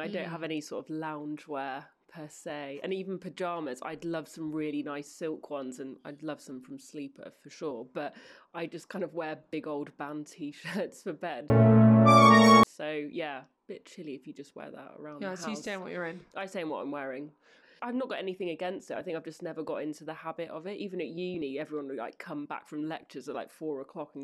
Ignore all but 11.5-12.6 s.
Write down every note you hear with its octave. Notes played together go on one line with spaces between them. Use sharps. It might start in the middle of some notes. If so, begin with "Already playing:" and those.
Already playing: A#2 A3 C#4
D6
C#6
A#5
C#6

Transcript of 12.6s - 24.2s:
So yeah, bit chilly if you just wear that around Yeah, the so you house. stay in what you're in. I say what I'm wearing. I've not got anything against it. I think I've just never got into the habit of it. Even at uni, everyone would like come back from lectures at like four o'clock and